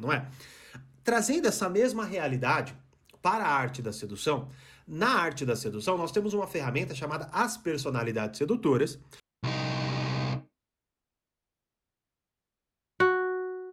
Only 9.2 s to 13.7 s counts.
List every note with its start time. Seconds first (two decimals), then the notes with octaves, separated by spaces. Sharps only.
9.43 C2 D#4
13.00 F#4